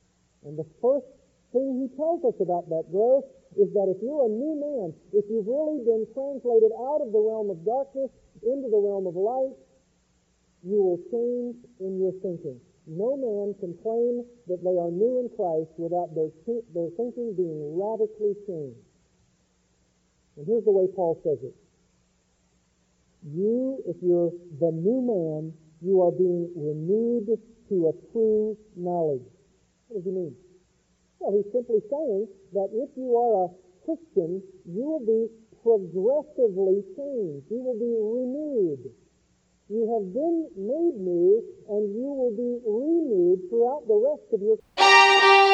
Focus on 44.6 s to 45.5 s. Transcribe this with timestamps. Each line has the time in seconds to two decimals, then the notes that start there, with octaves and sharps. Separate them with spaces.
44.79 G4 A#5
45.20 G4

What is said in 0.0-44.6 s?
And the first thing he tells us about that growth is that if you're a new man, if you've really been translated out of the realm of darkness into the realm of light, you will change in your thinking. No man can claim that they are new in Christ without their, their thinking being radically changed. And here's the way Paul says it. You, if you're the new man, you are being renewed to a true knowledge. What does he mean? Well, he's simply saying that if you are a Christian, you will be progressively changed. You will be renewed. You have been made new, and you will be renewed throughout the rest of your